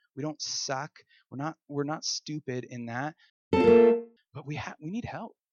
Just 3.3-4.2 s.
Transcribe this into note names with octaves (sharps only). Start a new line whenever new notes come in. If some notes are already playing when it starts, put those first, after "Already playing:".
A3 A#3 C4 F4 A4